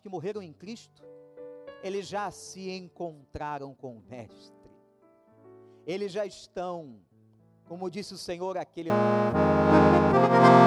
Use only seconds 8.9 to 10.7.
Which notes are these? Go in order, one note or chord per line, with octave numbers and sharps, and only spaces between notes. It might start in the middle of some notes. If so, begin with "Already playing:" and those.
Already playing: A#2 G#3
F2 D#3 G#3
D#4
F4
C3 F3 A#3 G4
G#4
A#4
C5